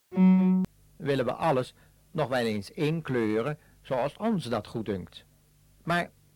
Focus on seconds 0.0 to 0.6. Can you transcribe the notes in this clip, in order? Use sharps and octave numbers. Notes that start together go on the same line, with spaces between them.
F#3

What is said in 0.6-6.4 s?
willen we alles nog wel eens inkleuren zoals ons dat goed dunkt. Maar